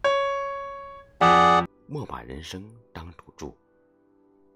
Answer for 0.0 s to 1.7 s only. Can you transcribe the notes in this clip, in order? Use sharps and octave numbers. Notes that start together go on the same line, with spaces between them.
C#5
F2 G#4 D5 F#5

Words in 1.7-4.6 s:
莫把人生当赌注。